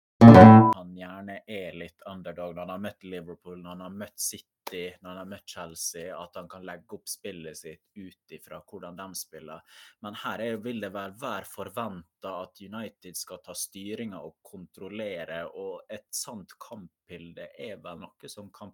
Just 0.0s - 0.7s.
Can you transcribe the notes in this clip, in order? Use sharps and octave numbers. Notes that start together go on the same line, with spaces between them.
A#2
D3
F#2
A2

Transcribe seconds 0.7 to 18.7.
han gjerne er litt underdog. Når han har møtt Liverpool, når han har møtt City City når han har møtt Chelsea, at han kan legge opp spillet sitt ut ifra hvordan de spiller. Men her er, vil det vel være forventa at United skal ta styringa og kontrollere, og et sant kampbilde er vel noe som kan